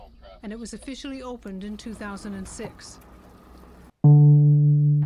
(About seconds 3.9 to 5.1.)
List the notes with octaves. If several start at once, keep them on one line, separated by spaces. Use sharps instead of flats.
D3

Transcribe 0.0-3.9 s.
and it was officially opened in 2006.